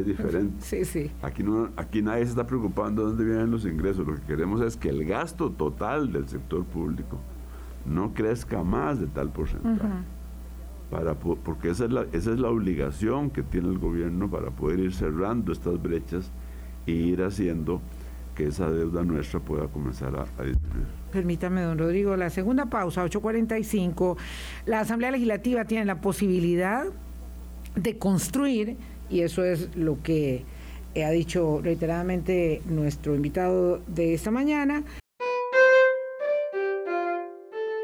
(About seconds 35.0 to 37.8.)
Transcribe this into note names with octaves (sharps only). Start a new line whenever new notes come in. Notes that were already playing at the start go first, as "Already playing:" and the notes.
B4
C5
D5
G4
F4
A4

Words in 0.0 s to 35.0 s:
diferente. Sí, sí. Aquí, no, aquí nadie se está preocupando de dónde vienen los ingresos. Lo que queremos es que el gasto total del sector público no crezca más de tal porcentaje. para, porque esa es, la, esa es la obligación que tiene el gobierno para poder ir cerrando estas brechas e ir haciendo que esa deuda nuestra pueda comenzar a, disminuir. Permítame, don Rodrigo, la segunda pausa, 8.45. La Asamblea Legislativa tiene la posibilidad de construir, y eso es lo que ha dicho reiteradamente nuestro invitado de esta mañana,